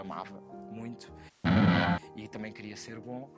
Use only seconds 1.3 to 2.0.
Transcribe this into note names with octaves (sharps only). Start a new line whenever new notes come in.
E2
F#2
A2
G2
F2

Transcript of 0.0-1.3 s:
amava muito